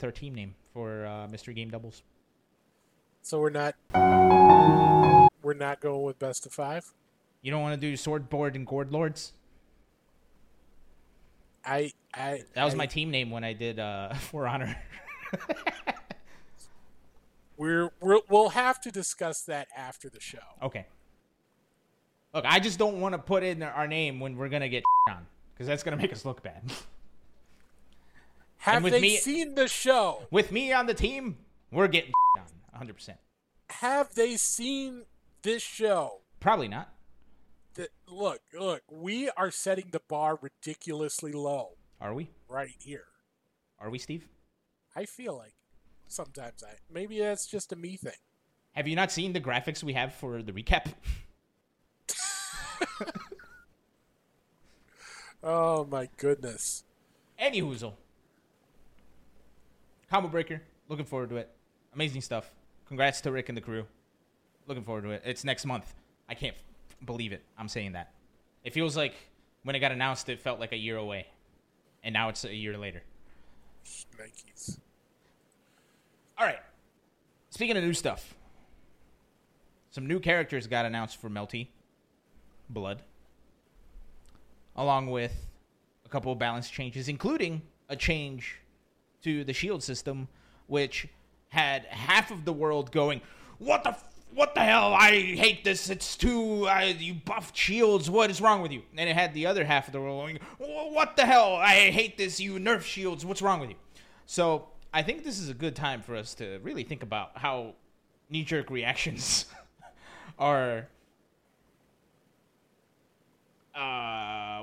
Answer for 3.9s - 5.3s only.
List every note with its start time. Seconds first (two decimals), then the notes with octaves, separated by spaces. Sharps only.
3.94 F#2 F#5
4.12 F#3 F#5
4.30 F#2 G#5
4.48 D#3 A5
4.68 D#3
4.86 F#3
5.03 F#1 G#5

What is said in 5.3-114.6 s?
we're not going with best of five. You don't want to do Sword Board and Gourd Lords? I I That was I- my team name when I did uh, For Honor. We're, we're we'll have to discuss that after the show. okay. Look, I just don't want to put in our name when we're gonna get on because that's gonna make us look bad. Have they me- seen the show? With me on the team, we're getting on 100. percent Have they seen this show? Probably not. That look, look, we are setting the bar ridiculously low Are we? right here. Are we, Steve? I feel like sometimes I maybe that's just a me thing. Have you not seen the graphics we have for the recap? Oh my goodness. Any hoozle. Combo Breaker. Looking forward to it. Amazing stuff. Congrats to Rick and the crew. Looking forward to it. It's next month. I can't f- believe it. I'm saying that. It feels like when it got announced, it felt like a year away. And now it's a year later. Nikes. All right. Speaking of new stuff, some new characters got announced for Melty Blood. along with a couple of balance changes, including a change to the shield system, which had half of the world going, "What the." F- what the hell? I hate this. It's too. Uh, you buffed shields. What is wrong with you? And it had the other half of the world going, What the hell? I hate this. You nerf shields. What's wrong with you? So I think this is a good time for us to really think about how knee jerk reactions are. Uh,